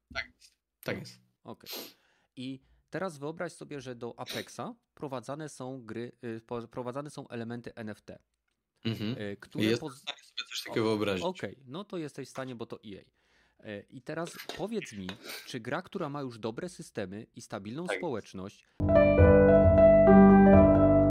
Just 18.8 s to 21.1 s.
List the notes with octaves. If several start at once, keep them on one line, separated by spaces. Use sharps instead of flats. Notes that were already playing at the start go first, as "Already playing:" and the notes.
Already playing: G1
E5
D5
G1 B4
E5
G1
E5
G3 G4
G4
D5
G1 E5
E5